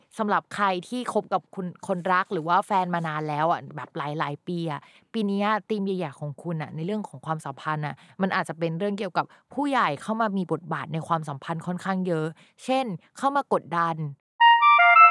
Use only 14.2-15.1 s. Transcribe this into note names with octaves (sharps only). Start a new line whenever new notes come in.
A#5
D6
F5
E6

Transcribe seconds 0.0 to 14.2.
สำหรับใครที่คบกับคุณคนรักหรือว่าแฟนมานานแล้วอะแบบหลายหลายปีอะปีนี้ธีมใหญ่ๆของคุณอะในเรื่องของความสัมพันธ์อะมันอาจจะเป็นเรื่องเกี่ยวกับผู้ใหญ่เข้ามามีบทบาทในความสัมพันธ์ค่อนข้างเยอะเช่นเข้ามากดดัน